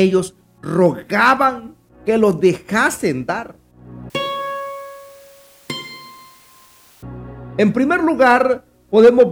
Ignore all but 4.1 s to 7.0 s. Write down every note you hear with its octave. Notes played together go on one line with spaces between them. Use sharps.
C#5
C6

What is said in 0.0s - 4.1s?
ellos rogaban que los dejasen dar.